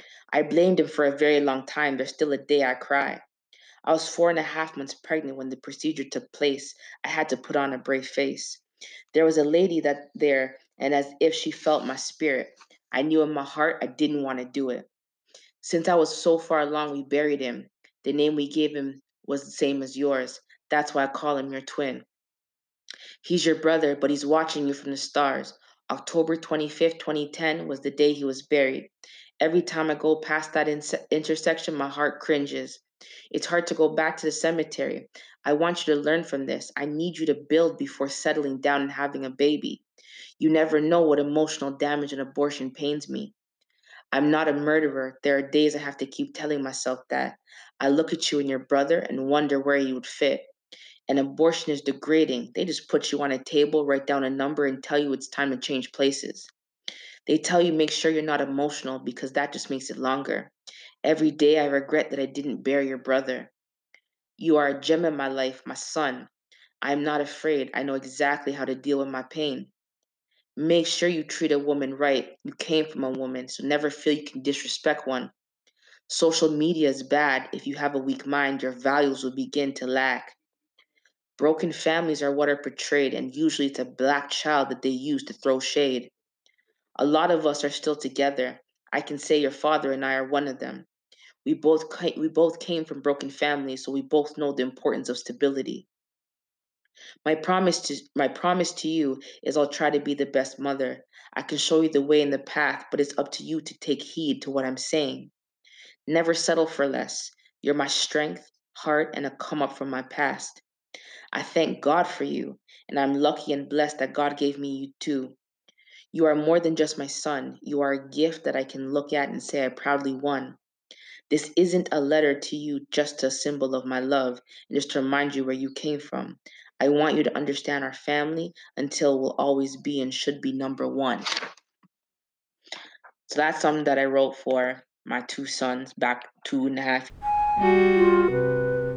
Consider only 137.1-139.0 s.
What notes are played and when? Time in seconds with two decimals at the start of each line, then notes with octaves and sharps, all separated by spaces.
137.23 G#5
137.58 G3 F#4
137.95 F4
138.31 C3 B4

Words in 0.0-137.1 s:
I blamed him for a very long time. There's still a day I cry. I was four and a half months pregnant when the procedure took place. I had to put on a brave face. There was a lady that there, and as if she felt my spirit, I knew in my heart I didn't want to do it. Since I was so far along, we buried him. The name we gave him was the same as yours. That's why I call him your twin. He's your brother, but he's watching you from the stars. October 25th, 2010 was the day he was buried. Every time I go past that in- intersection, my heart cringes. It's hard to go back to the cemetery. I want you to learn from this. I need you to build before settling down and having a baby. You never know what emotional damage an abortion pains me. I'm not a murderer. There are days I have to keep telling myself that. I look at you and your brother and wonder where you would fit. An abortion is degrading. They just put you on a table, write down a number, and tell you it's time to change places. They tell you make sure you're not emotional because that just makes it longer. Every day I regret that I didn't bear your brother. You are a gem in my life, my son. I am not afraid. I know exactly how to deal with my pain. Make sure you treat a woman right. You came from a woman, so never feel you can disrespect one. Social media is bad. If you have a weak mind, your values will begin to lack. Broken families are what are portrayed, and usually it's a black child that they use to throw shade. A lot of us are still together. I can say your father and I are one of them. We both ca- we both came from broken families, so we both know the importance of stability. My promise to my promise to you is I'll try to be the best mother. I can show you the way and the path, but it's up to you to take heed to what I'm saying. Never settle for less. You're my strength, heart, and a come up from my past. I thank God for you, and I'm lucky and blessed that God gave me you too. You are more than just my son. You are a gift that I can look at and say I proudly won. This isn't a letter to you, just a symbol of my love, and just to remind you where you came from. I want you to understand our family until we'll always be and should be number one. So that's something that I wrote for my two sons back two and a half